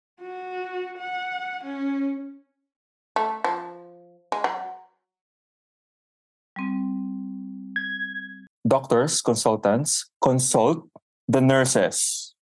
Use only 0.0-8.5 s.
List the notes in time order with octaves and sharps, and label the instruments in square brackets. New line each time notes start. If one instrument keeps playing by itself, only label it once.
[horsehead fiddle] F#4
F#5
C#4
[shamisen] A3
F3
G#3
F#3
[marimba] G3 C4
[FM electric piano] G#6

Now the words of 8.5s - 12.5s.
doctors, consultants consult the nurses.